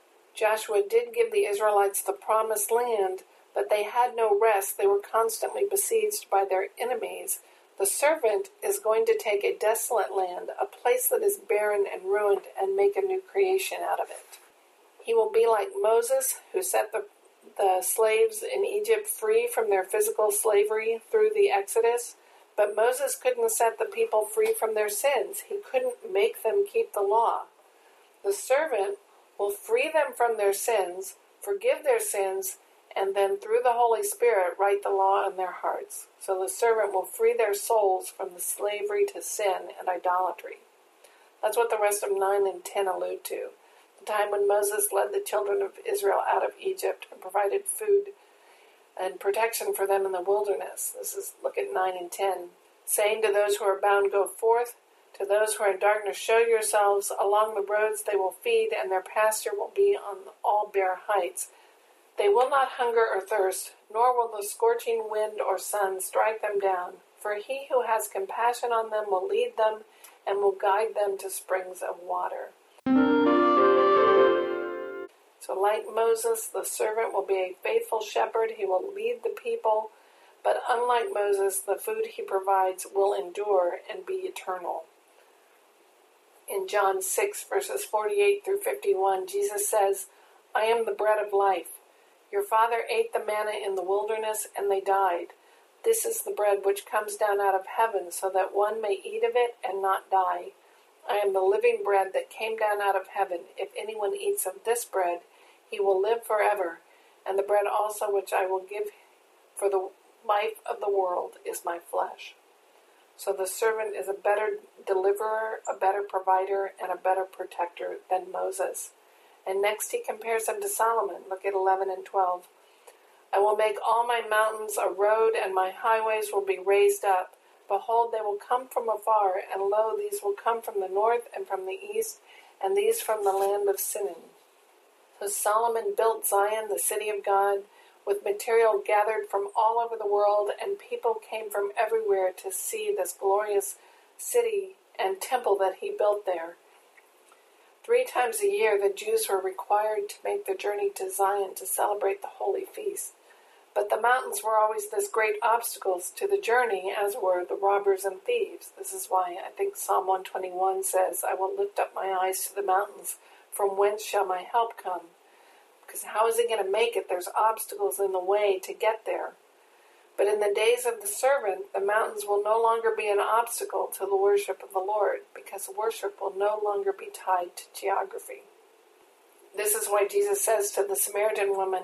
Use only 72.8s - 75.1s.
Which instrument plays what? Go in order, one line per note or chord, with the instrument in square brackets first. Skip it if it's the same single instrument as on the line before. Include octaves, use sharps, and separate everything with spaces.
[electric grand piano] C4
[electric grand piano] D4 [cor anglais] A#4
[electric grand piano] F4 [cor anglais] D5
[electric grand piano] G4 [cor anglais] C5
[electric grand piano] G4 [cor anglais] D5
[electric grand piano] A4 [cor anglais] C5
[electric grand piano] G4
[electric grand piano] F4 [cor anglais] C5